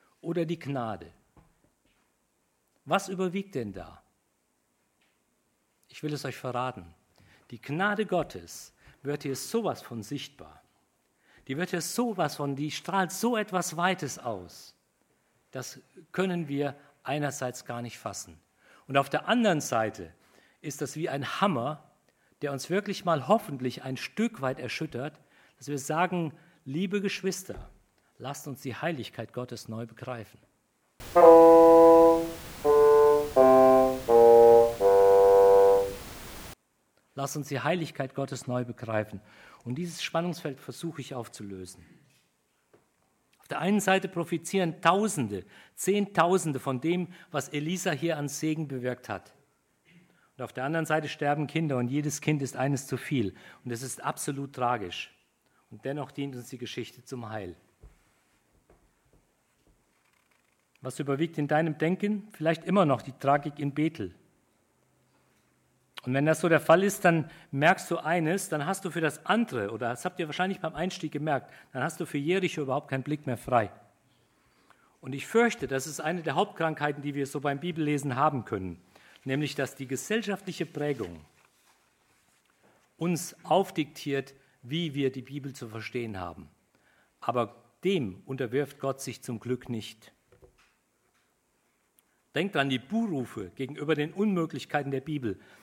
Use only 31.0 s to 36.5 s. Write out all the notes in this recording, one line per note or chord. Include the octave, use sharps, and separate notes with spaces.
F3
E3
D3
C3
A#2
G2